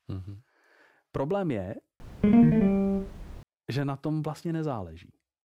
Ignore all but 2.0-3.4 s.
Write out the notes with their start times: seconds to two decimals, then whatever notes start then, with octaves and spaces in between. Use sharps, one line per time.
2.24 G#3
2.33 A#3
2.42 D#3
2.52 A3
2.61 G3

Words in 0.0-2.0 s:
Mm-hmm. Problém je,